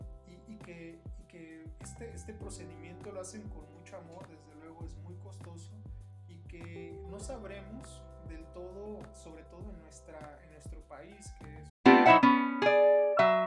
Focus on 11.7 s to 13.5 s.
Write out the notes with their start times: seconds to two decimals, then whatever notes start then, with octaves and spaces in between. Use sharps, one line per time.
11.85 A3 B3 C4 D4 F4 G4
12.06 F#3 D#4 E4 C5 E5 F#5
12.23 B3 C#4
12.62 G#4 D5
13.19 F#3 E5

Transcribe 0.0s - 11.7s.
y, y, que, y que este, este procedimiento lo hacen con mucho amor, desde luego es muy costoso y que no sabremos del todo, sobre todo en, nuestra, en nuestro país, que es